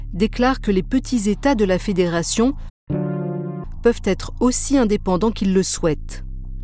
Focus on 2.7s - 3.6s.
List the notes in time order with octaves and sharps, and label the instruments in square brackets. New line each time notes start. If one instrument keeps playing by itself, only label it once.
[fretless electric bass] D3 F#3 D4 [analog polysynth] F3 F4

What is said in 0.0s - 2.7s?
déclare que les petits États de la Fédération